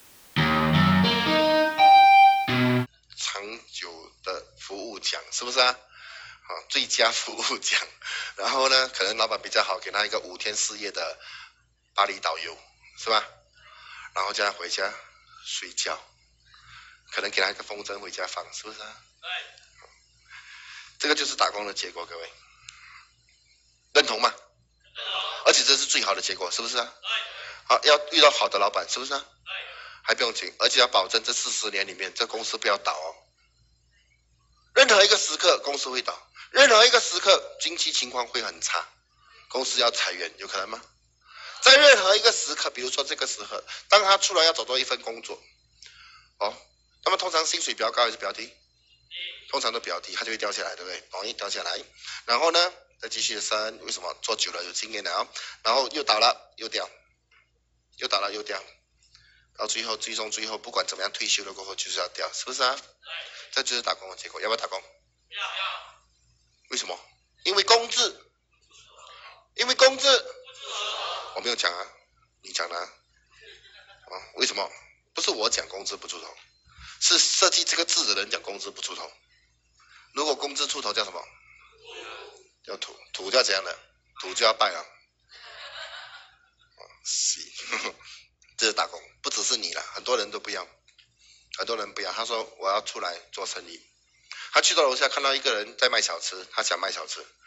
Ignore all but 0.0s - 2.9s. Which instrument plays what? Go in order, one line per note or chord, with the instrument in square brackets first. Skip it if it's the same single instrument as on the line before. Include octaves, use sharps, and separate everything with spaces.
[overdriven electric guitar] D#2
F#2
A#3
D#4
G5
B2